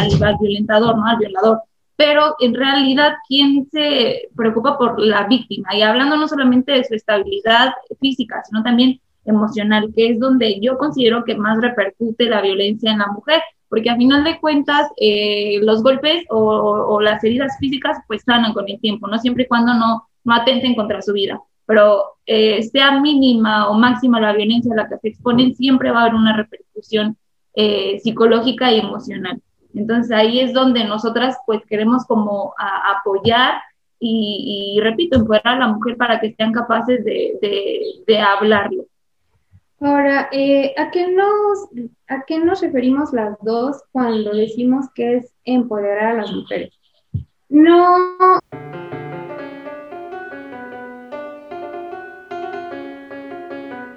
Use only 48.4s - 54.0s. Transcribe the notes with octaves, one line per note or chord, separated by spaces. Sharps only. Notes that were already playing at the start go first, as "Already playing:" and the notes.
D3
F3
D3
F3
D4
C#4
D4
F4
F#4
C#4
B3
B3
D4
F4
D4
F4
F#4
F4
F#4
F4
C#4
C#4
F4
C#4
B3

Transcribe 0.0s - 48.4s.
al, violentador, ¿no? Al violador pero en realidad, ¿quién se preocupa por la víctima? Y hablando no solamente de su estabilidad física, sino también emocional, que es donde yo considero que más repercute la violencia en la mujer, porque a final de cuentas eh, los golpes o, las heridas físicas pues sanan con el tiempo, no siempre y cuando no, no atenten contra su vida, pero eh, sea mínima o máxima la violencia a la que se exponen, siempre va a haber una repercusión eh, psicológica y emocional. Entonces ahí es donde nosotras pues queremos como apoyar y, repito, empoderar a la mujer para que sean capaces de, hablarlo. Ahora, eh, ¿a, qué nos, ¿a qué nos referimos las dos cuando decimos que es empoderar a las mujeres? No,